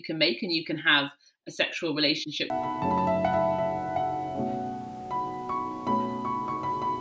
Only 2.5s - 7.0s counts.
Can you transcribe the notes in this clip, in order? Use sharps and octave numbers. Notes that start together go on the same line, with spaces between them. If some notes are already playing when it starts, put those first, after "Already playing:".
Already playing: B2 E5 F#5 A5 B5
B5
F#2 C#3 F#3 A3 C#4 A5
B5
A5
E5
F#5
E5
E5
F#5
B2 A3 C#4
B5
C#6
B2 A3 C#4 B5
C#6
C#6
B5
B5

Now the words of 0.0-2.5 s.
can make, and you can have a sexual relationship